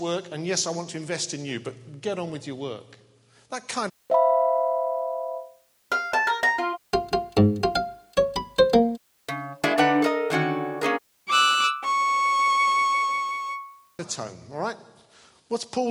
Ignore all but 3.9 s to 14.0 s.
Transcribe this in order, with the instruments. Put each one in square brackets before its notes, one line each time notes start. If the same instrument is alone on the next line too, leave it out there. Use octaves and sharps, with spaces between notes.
[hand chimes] C5 E5 F5 B5
[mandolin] F5
A5
A#4
A#5
F4
[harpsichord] F4
F4
G#2
F4
F5
C#5
B5
C5
A#3
[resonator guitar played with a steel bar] C#3
G#3 A#3 D4 E4 F#4 G#4
D3 D4 D#4 B4 F#5
A4 A#4 D#5
D3 D#3 C#4 F#4
A#3 C#4 G#4 A#4
[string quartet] D6 E6 F#6
C#6